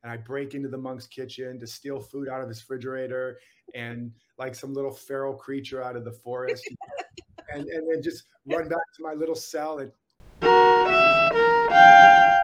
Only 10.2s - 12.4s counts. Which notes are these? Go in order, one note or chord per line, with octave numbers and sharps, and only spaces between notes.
F#4 A#4
E5
A#4
F5 G5